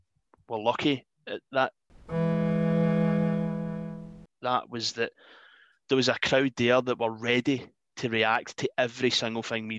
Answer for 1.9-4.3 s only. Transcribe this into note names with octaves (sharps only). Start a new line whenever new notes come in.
E3 G#3